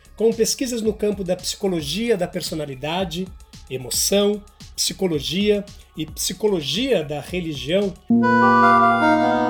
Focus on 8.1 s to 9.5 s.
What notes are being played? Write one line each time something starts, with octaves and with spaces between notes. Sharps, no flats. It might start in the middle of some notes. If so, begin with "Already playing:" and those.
Already playing: A#3
B4
G4
F5
F5
D#4
B3